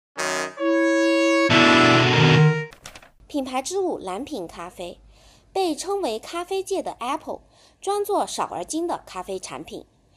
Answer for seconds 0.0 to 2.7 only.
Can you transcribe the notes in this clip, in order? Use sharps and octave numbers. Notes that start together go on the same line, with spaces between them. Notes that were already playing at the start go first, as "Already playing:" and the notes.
F#2 D#3 C#4
E4 C#5
B2 D3 D4 E4 E5
D#3 A#4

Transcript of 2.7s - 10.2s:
品牌之五蓝瓶咖啡，被称为咖啡界的 Apple，专做少而精的咖啡产品。